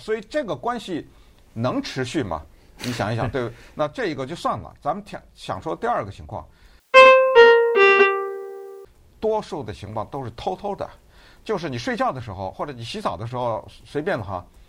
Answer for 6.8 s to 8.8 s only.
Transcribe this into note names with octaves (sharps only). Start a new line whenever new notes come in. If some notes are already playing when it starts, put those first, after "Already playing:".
C5
A#4
G4